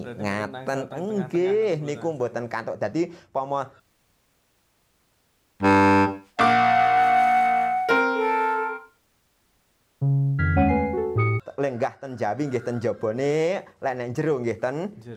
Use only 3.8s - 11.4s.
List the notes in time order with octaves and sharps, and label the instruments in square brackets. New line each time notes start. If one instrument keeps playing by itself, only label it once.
[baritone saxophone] G2
[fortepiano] A#1 D6 [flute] F#5
[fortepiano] C4 A#4
[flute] A4
[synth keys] C#3
F2 D#3 F6 G#6 B6
D#2 G#3 C#4 C#5 F#5 D#7
A3 B4 G#5 C7
F#4 A4
A2 G4 D#6 C#7